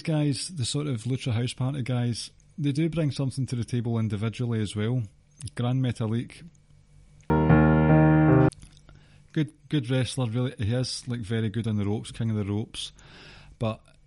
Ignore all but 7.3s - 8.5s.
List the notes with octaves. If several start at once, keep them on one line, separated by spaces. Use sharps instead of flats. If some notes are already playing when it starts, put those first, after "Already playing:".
Already playing: D#2 G3 A#4
D#2
D#3
C3